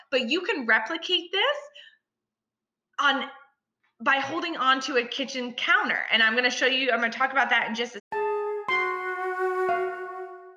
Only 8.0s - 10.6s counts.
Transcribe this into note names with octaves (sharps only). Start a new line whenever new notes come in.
G#4 A5
F#4 C6
F5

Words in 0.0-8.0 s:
But you can replicate this on by holding onto a kitchen counter. And I'm going to show you, I'm going to talk about that in just a